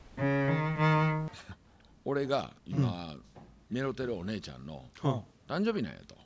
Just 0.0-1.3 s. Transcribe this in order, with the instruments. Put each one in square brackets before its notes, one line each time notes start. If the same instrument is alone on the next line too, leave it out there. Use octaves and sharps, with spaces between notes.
[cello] C#3
D#3
D#3